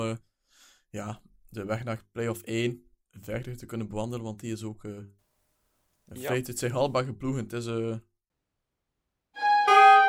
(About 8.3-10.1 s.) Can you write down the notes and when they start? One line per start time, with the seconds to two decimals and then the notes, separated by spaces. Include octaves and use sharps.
9.36 G#5
9.67 G#4 G5